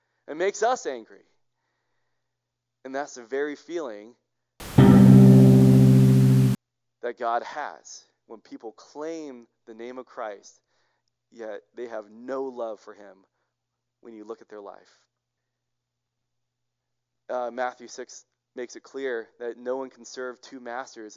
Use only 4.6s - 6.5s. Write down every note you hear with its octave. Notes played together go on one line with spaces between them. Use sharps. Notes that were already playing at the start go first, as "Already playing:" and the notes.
C3 G3 B3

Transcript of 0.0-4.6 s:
It makes us angry. And that's the very feeling